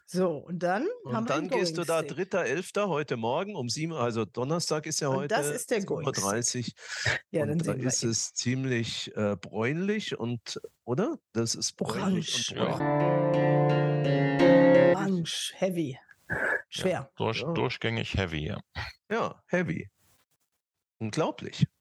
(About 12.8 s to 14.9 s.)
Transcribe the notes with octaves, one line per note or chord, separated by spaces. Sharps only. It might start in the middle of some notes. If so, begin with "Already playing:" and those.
Already playing: D3 A#3 D4 E4
F3
D3
A#3
C#3
F3 C#4 D#4
C#3